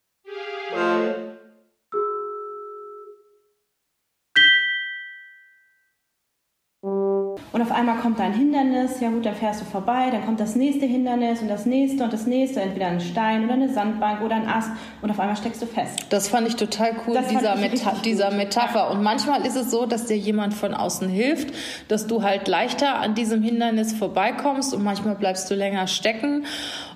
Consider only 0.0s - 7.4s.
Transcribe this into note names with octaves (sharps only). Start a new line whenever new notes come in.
G4 G#4 F5
F3 A3 F#4 A4 C#5 D#5
F#4 G#4 E6
G6 B6 G7
G3